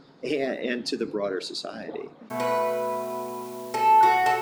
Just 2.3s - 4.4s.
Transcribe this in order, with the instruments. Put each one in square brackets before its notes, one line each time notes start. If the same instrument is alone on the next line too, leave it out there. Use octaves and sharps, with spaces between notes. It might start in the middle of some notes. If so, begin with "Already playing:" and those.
Already playing: [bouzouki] B2 A3
B4
A4
F#4
A4